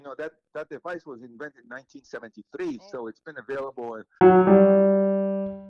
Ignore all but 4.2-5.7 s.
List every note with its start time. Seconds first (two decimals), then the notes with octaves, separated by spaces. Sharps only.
4.21 F#3
4.47 G3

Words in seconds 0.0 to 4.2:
You know that that device was invented in 1973, oh. so it's been available